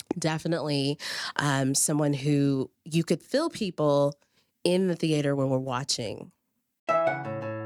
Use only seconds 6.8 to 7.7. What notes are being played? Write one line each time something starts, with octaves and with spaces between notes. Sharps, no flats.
E3 E5
C#3 F#5
A2
A2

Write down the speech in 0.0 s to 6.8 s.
definitely um, someone who you could feel people in the theater when we're watching.